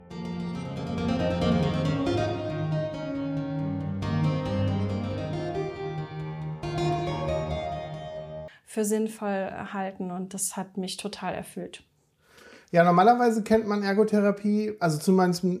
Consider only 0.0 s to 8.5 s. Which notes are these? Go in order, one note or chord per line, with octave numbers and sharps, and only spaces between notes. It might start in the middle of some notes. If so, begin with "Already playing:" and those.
Already playing: F2
F3 A#3
A#3
F2
A#3
C#3 C4
G#3
F2 A#3
A#3
F3 A#3
C4
F2 D#4
C4
D#3 A#3
G#3
D#3 A#3
C4
G#2 C#4
G#2 F4
D#4
D#3
D#3
G#2 D#4
G#2 C#4
D#3
D#3
G2
G2
D#3 A#3
D#3 C4
G2 C4
G2 G#3
D#3 A#3
C4
D#3
D#4
D#2 F4
D#2 G4
D#3
D#3
D#2
D#2
D#3 F4
F4
D#3
A#4
D#2 C#5
D#2 D#5
D#3 F5
D#3 D#5
D#2 D#5
D#2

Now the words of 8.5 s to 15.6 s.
für sinnvoll halten. Und das hat mich total erfüllt. Ja, normalerweise kennt man Ergotherapie, also zumindest,